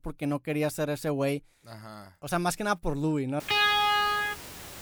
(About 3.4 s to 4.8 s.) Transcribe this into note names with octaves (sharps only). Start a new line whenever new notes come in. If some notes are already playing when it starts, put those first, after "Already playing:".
G#4